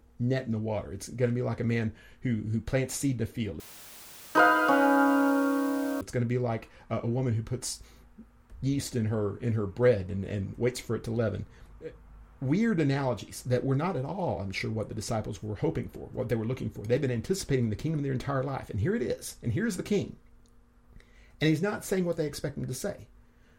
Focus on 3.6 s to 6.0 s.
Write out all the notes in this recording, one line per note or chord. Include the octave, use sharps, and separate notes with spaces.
D#4 B4 F5
C#4